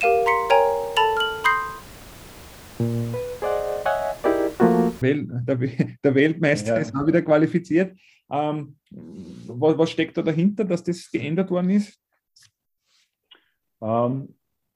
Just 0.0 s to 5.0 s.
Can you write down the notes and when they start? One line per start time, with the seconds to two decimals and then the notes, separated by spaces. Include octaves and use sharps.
0.01 G4 A#4 F5 D#7 E7
0.26 A#5 C6 B6 C#7
0.50 A#4 C#5 G5 G#5 A#5
0.97 A4 A5 B5 A6 F7 F#7
1.17 F6 F#7
1.44 B5 C6 D#6 G6 A#6 C7
2.80 A#2
3.14 B4
3.42 G#4 C5 D5 D#5 F#5
3.86 C#5 D#5 E5 F#5 G#5
4.24 D#4 E4 G4 G#4 A#4 D5
4.60 F3 A3 A#3 F4 F#4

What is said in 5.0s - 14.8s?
Wel der, der, Weltmeister ja. ist auch wieder qualifiziert. Ähm, was, was, steckt da dahinter, dass das geändert worden ist? Ähm,